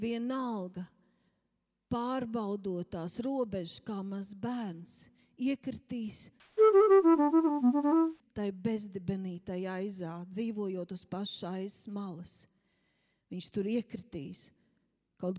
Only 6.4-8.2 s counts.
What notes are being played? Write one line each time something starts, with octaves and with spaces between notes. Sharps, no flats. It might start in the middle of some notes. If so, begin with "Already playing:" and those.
A4
G4
A4
G4
E4
D4
E4
E4
D4
B3
D4
D4
E4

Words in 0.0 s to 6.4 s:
vienalga pārbaudot tās robežas, kā mazs bērns, iekritīs